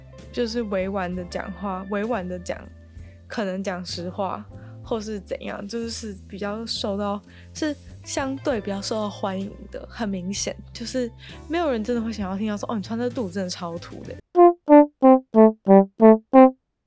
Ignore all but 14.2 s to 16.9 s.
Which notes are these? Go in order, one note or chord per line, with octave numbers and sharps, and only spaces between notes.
F4
D4
C4
A3
G3
A3
C4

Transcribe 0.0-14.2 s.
就是委婉的讲话，委婉的讲，可能讲实话。或是怎样，就是比较受到，是相对比较受到欢迎的。很明显，就是没有人真的会想要听到说，哦，你穿这肚子真的超土的。